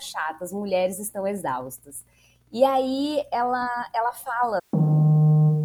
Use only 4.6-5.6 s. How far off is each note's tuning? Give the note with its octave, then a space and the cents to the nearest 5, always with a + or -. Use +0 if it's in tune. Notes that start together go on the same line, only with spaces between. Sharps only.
D#3 -30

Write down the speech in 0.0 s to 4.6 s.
Chatas, Mulheres Estão Exaustas. E aí ela, ela fala